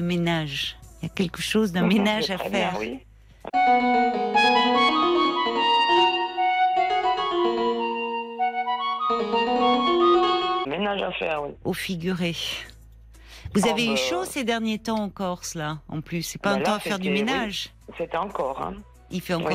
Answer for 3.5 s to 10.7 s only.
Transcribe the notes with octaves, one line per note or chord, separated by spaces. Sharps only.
C#4 F#5
B3
B3
A#3
G#3
A#3 G#5
B3
A#3 B5
B3
C#4 C#6
D#4
D#6
F4
D#4 C#6
C#4
B5
A#3
C#4 A#5
F4
F#4
F#5
F#4 F5
G#4 F#5
F#4 B5
G#4 C#6
F4
B5
A#3
A#3 B5
A#5
F#5
F#5
B5
C#6
D#6
A#3
G#3
A#3 A#5
B3
C#4
B3 C#6
C#4
C#6
F4
F4 D#6
F#4
G#4 C#6
F#4
F#4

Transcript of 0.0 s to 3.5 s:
ménage. Il y a quelque chose d'un Mhm, ménage à faire bien, oui. Un